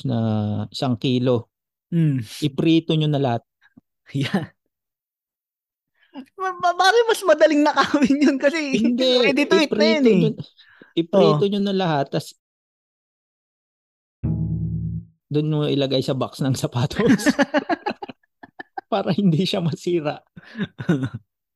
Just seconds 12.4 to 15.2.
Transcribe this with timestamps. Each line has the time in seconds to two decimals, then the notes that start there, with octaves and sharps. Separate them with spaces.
14.24 D2 A2 D#3 E3